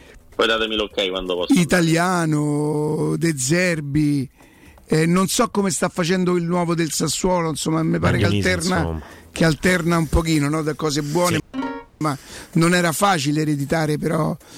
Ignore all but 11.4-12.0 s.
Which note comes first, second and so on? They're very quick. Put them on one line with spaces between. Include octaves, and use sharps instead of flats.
C4 C#4 A#4 C#5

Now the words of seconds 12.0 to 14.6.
ma non era facile ereditare però